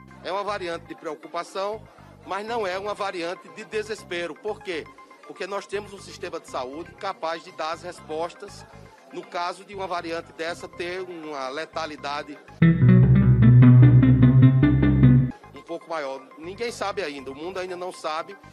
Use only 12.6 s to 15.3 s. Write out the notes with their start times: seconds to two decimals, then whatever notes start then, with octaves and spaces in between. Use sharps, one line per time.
12.62 C2 E3
12.82 B2
12.88 F#3
13.02 C2
13.15 G3
13.22 B2
13.42 B2 A3
13.62 B2 B3
13.82 C2 D4
14.02 B2 C4
14.22 C3 B3
14.42 C3 C4
14.62 C2 D4
14.82 C2 D4
15.02 C3 B3